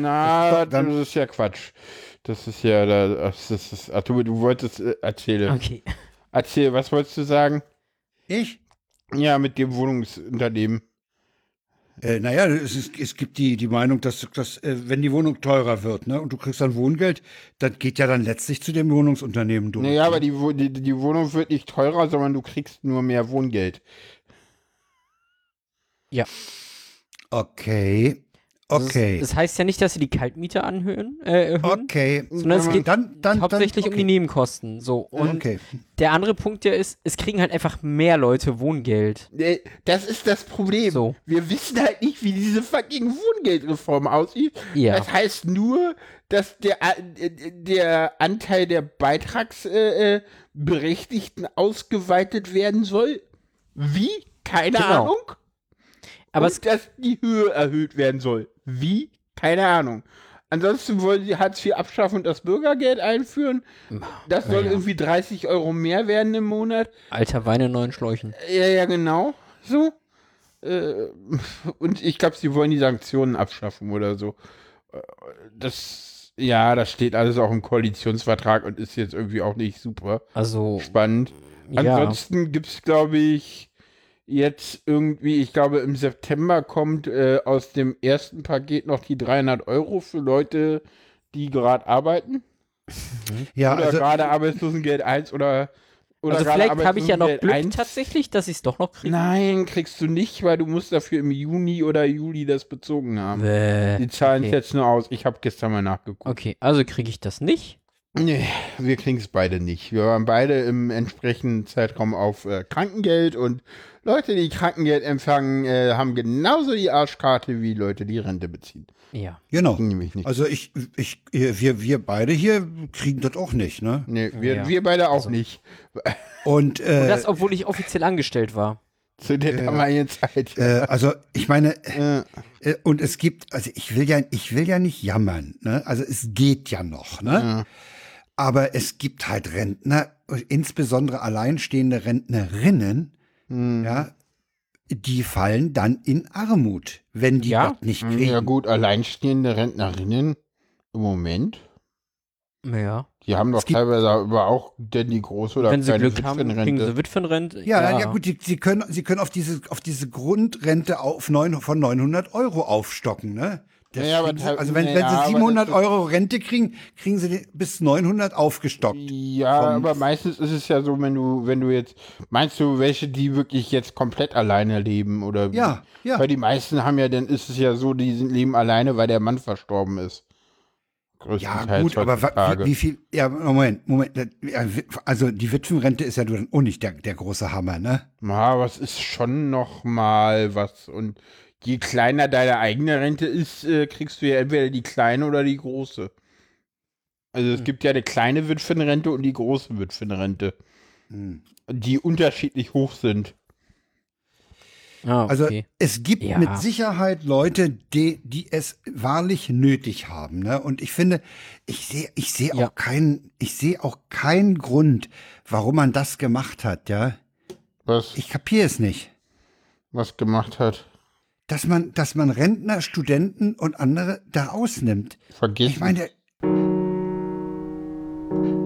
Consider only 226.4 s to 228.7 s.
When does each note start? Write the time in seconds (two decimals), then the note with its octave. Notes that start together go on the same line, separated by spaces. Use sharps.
226.43 D#3 F#3
228.31 D#3 F#3